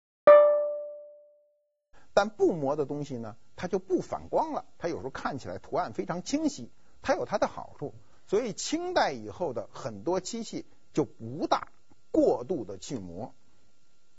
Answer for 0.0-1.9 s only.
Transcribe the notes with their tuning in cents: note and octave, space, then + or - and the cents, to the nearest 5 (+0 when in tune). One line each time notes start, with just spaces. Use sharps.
D5 +5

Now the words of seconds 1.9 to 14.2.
但不磨的东西呢，它就不反光了。它有时候看起来图案非常清晰，它有它的好处。所以清代以后的很多漆器就不大过度的去磨。